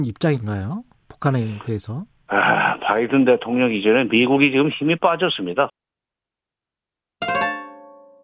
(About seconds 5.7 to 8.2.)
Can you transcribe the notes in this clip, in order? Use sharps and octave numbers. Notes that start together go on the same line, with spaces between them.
F5
C5
C#5
A5